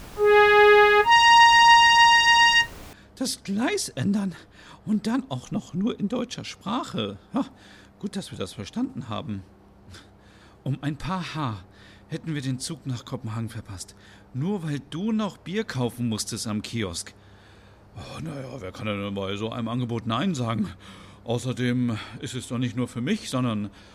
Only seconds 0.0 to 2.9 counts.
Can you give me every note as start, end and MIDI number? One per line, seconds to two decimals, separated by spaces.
0.19 1.00 68
1.05 2.61 82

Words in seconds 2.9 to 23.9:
das Gleis ändern? Und dann auch noch nur in deutscher Sprache. Ja, gut, dass wir das verstanden haben. Um ein paar Haar hätten wir den Zug nach Kopenhagen verpasst. Nur weil du noch Bier kaufen musstest am Kiosk. Oh, naja, wer kann denn bei so einem Angebot Nein sagen? Außerdem ist es doch nicht nur für mich, sondern